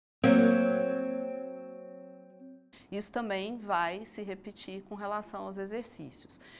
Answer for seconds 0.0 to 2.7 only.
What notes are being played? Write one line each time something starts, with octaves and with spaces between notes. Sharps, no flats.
F#3 A#3 C4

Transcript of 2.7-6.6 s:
Isso também vai se repetir com relação aos exercícios.